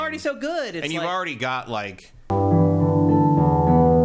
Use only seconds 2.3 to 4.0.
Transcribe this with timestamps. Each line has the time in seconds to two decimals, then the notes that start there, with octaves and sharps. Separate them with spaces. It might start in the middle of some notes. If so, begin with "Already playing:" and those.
Already playing: G2 G3 E4
2.51 E3 B3
2.80 D3
3.08 A3 E4 A4
3.37 E2
3.67 E3 B3 E4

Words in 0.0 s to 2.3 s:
already so good. It's and you've like- already got like